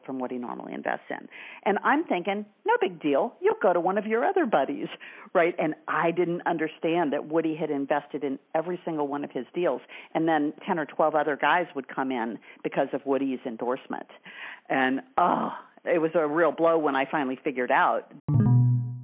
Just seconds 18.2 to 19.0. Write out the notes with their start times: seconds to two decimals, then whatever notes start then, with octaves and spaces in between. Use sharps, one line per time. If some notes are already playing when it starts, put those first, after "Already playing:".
18.28 D3
18.34 A#2
18.40 G#3
18.46 B2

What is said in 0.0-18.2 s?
from what he normally invests in. And I'm thinking, no big deal. You'll go to one of your other buddies, right? And I didn't understand that Woody had invested in every single one of his deals. And then 10 or 12 other guys would come in because of Woody's endorsement. And, oh, it was a real blow when I finally figured out